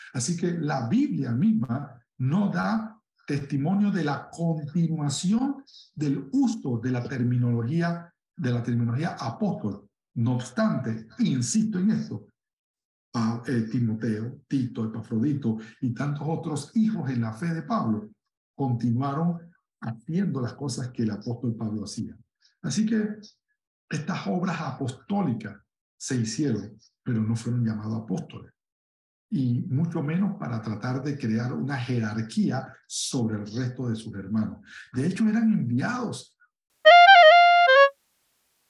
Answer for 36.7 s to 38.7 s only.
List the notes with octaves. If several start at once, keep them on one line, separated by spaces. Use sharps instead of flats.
D#5
F5
G5
F5
D#5
F5
C5
C#5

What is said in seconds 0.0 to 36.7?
Así que la Biblia misma no da testimonio de la continuación del uso de la terminología de la terminología apóstol. No obstante, insisto en esto, a, eh, Timoteo, Tito, Epafrodito y tantos otros hijos en la fe de Pablo continuaron haciendo las cosas que el apóstol Pablo hacía. Así que estas obras apostólicas se hicieron, pero no fueron llamados apóstoles y mucho menos para tratar de crear una jerarquía sobre el resto de sus hermanos. De hecho, eran enviados